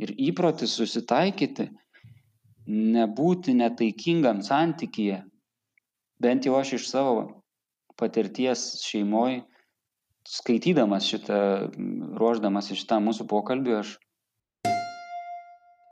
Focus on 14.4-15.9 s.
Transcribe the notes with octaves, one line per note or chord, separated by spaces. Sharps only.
F5